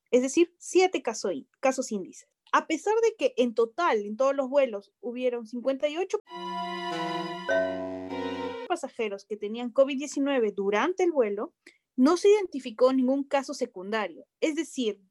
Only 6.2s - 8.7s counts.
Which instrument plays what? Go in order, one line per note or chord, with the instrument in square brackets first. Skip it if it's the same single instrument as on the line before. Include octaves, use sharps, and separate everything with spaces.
[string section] F#3 F4 B5
[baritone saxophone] E3
[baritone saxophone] F#2 [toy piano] C#5 E5
[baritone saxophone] F#2 [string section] C4 A#4 B4